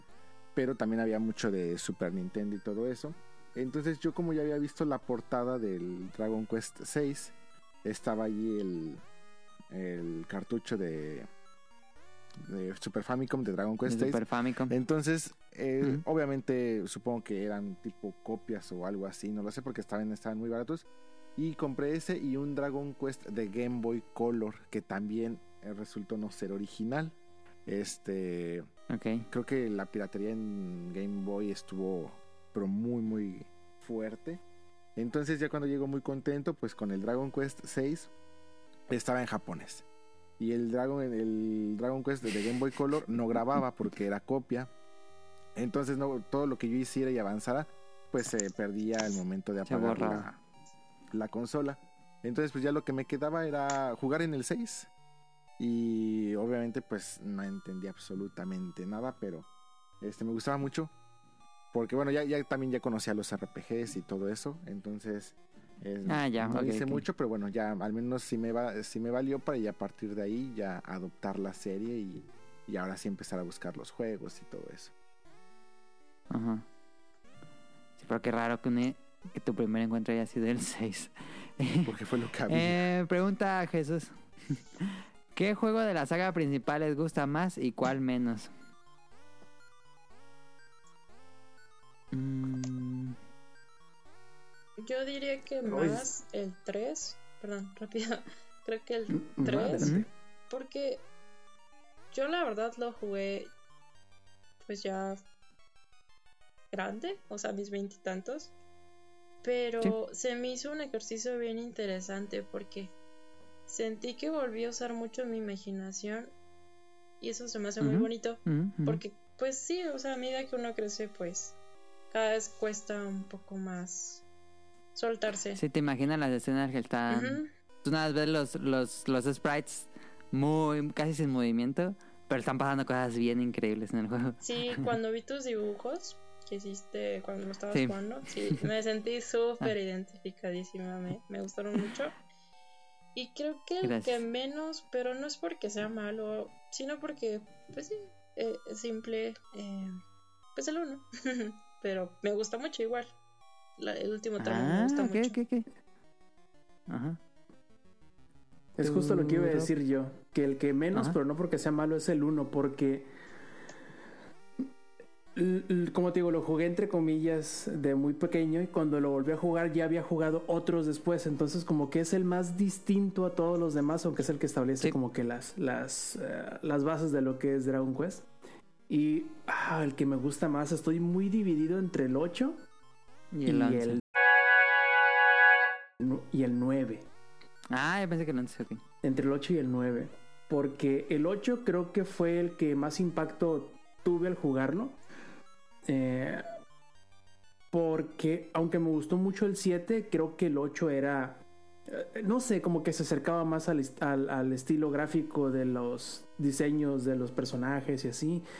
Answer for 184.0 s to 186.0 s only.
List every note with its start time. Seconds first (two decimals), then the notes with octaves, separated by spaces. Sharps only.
184.15 B4 C#5 F#5 G#5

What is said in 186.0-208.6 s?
nu- y el 9 Ah, yo pensé que el 11, ok. entre el 8 y el 9. Porque el 8 creo que fue el que más impacto tuve al jugarlo. Eh, porque aunque me gustó mucho el 7, creo que el 8 era... eh, No sé, como que se acercaba más al, al- al estilo gráfico de los diseños de los personajes y así,